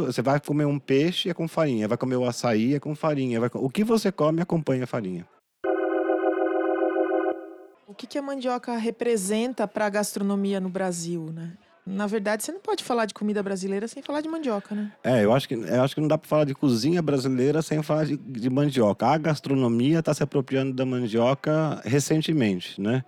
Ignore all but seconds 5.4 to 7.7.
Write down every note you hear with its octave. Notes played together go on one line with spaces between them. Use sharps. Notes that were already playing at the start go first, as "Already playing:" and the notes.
E4 F#4 G4 C5 D#5 F#5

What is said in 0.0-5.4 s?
Você vai comer um peixe é com farinha, vai comer o açaí é com farinha. Vai, o que você come acompanha a farinha.